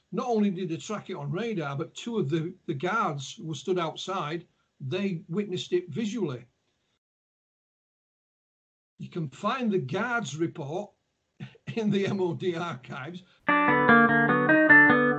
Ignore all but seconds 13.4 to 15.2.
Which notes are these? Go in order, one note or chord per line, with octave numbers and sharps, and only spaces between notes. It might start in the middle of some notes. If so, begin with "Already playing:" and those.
F#3 D4
D3 B3
D3 A#3
D3 A#3
F#3 B3
F#3 D#4
D3 D4
D3 B3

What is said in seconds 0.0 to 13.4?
Not only did they track it on radar, but two of the, the guards who were stood outside, they witnessed it visually. You can find the guards report in the MOD archives,